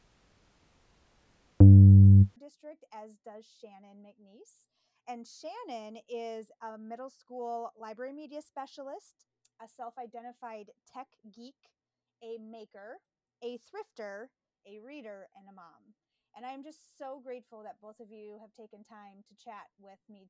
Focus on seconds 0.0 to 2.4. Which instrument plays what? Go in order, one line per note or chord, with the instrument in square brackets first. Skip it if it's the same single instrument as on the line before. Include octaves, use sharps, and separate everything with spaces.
[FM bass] G2